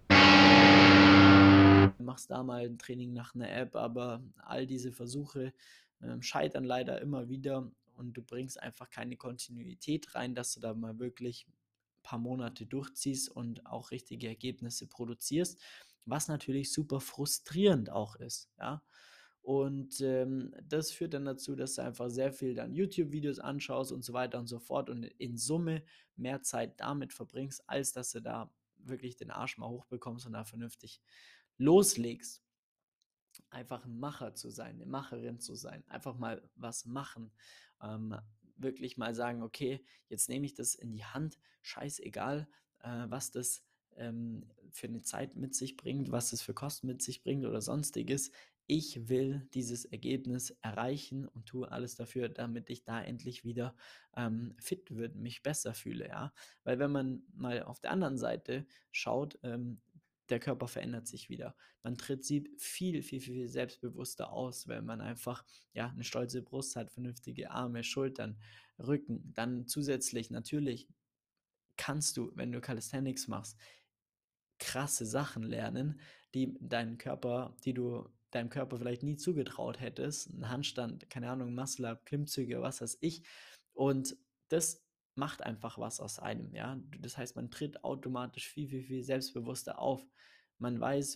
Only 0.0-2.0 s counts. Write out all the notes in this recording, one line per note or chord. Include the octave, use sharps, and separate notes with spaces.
G2 C#4